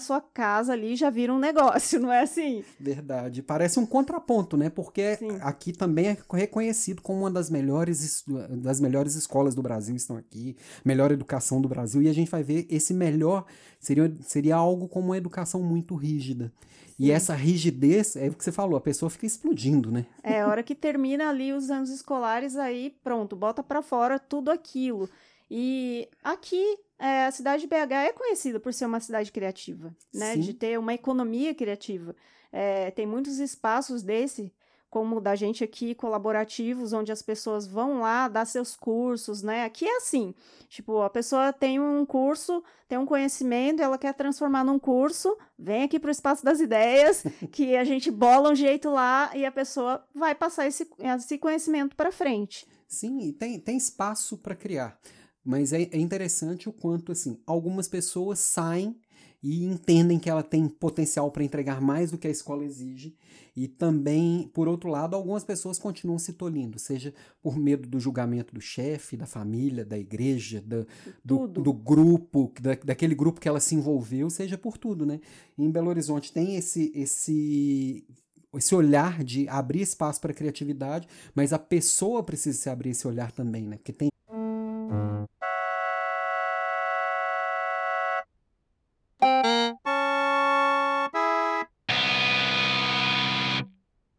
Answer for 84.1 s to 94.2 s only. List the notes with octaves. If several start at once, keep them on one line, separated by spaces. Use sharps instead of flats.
A3
G#2
C#5 E5 F#5
C4 G5
A#3
C#4 A5 C#6
E4 G#4 E5
C2 B3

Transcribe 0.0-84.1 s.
sua casa ali já vira um negócio, não é assim? Verdade. Parece um contraponto, né? Porque Sim. aqui também é reconhecido como uma das melhores, das melhores escolas do Brasil estão aqui, melhor educação do Brasil, e a gente vai ver esse melhor seria, seria algo como uma educação muito rígida. E essa rigidez, é o que você falou, a pessoa fica explodindo, né? É, a hora que termina ali os anos escolares, aí pronto, bota para fora tudo aquilo. E aqui, é, a cidade de BH é conhecida por ser uma cidade criativa, né? Sim. De ter uma economia criativa. É, tem muitos espaços desse como da gente aqui, colaborativos, onde as pessoas vão lá dar seus cursos, né? Aqui é assim, tipo, a pessoa tem um curso, tem um conhecimento, ela quer transformar num curso, vem aqui para o Espaço das Ideias, que a gente bola um jeito lá e a pessoa vai passar esse, esse conhecimento para frente. Sim, tem, tem espaço para criar. Mas é, é interessante o quanto, assim, algumas pessoas saem e entendem que ela tem potencial para entregar mais do que a escola exige. E também, por outro lado, algumas pessoas continuam se tolindo, seja por medo do julgamento do chefe, da família, da igreja, da, do, do, grupo, da, daquele grupo que ela se envolveu, seja por tudo, né? Em Belo Horizonte tem esse, esse esse olhar de abrir espaço para criatividade, mas a pessoa precisa se abrir esse olhar também, né? Porque tem